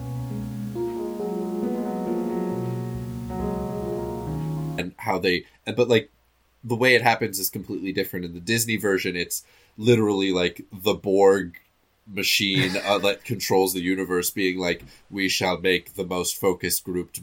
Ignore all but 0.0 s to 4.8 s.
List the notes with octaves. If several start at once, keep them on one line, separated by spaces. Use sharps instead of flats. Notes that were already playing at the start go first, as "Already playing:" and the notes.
Already playing: C#2 B2 A#3 B3 C#4
G#3
A#3 F4
G#3
F#3 G#4
G#3
A#3 B3
G#3
F#3
F3 A#3
F#3
B2
C#2
F#3
C#2 G#3
G#3
F4
G#3
A#3
D#3 C#4
F4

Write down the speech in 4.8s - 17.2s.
and how they. and But like the way it happens is completely different. In the Disney version, it's literally like the Borg machine uh, that controls the universe being like, we shall make the most focused grouped